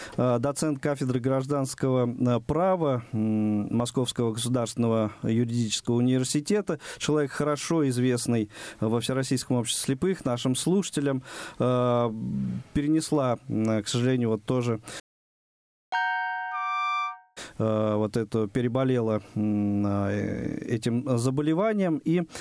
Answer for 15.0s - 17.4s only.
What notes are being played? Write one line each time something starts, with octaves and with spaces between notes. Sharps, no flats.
F#5 A#5 G6
D6